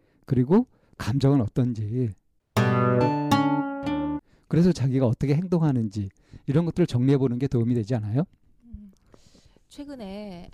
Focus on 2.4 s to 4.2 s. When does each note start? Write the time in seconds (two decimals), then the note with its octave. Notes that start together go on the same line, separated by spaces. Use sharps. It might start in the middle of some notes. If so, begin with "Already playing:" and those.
2.57 G#2 B2 G3 A3
3.01 D3 D4 A5
3.31 C#4
3.83 D#2 D4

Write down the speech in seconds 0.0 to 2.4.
그리고 감정은 어떤지